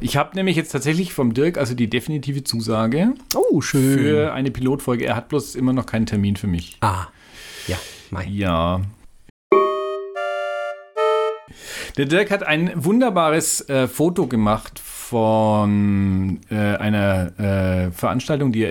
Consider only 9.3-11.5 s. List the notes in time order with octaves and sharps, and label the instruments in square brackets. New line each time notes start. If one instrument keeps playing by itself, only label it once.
[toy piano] G4 [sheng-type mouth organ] D#5
[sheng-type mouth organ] D5 F5
A4 D#5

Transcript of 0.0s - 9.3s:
Ich habe nämlich jetzt tatsächlich vom Dirk also die definitive Zusage. Oh, schön. Für eine Pilotfolge. Er hat bloß immer noch keinen Termin für mich. Ah, ja. Mein. Ja.